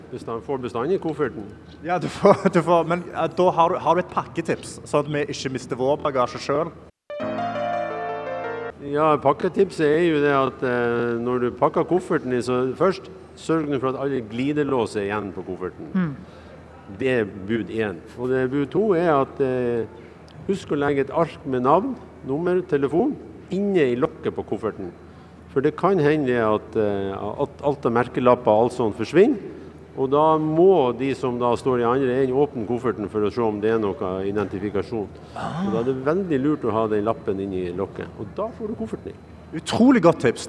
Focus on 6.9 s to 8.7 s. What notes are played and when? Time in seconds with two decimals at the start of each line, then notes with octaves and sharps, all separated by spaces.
7.10 D5
7.20 A1 A2 A3 C4 D#5
7.38 F5
7.55 D5
7.73 D5
7.90 A4
8.09 A4
8.26 C5
8.44 A#4